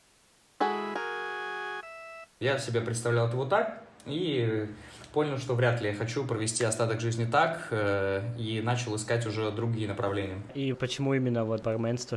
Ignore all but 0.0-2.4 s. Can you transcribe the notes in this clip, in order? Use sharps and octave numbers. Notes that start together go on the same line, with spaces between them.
G#3 E4 F#4 G#4 A4 B5
F#4 G#4 A#4 G#5
E5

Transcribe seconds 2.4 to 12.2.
Я себе представлял это вот так, и понял, что вряд ли я хочу провести остаток жизни так, э, и начал искать уже другие направления. И почему именно вот барменство?